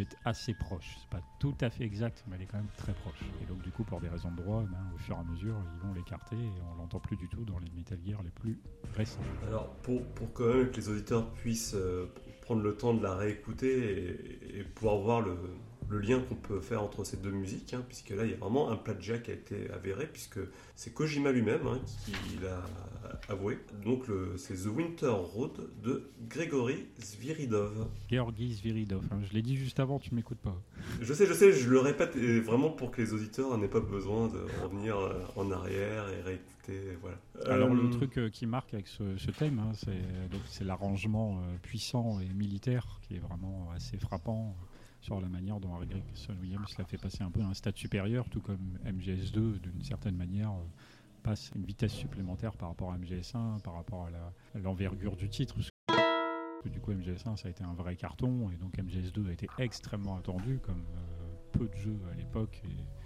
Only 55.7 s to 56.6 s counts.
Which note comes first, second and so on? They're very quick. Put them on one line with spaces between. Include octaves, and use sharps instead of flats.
E4 A#4 E5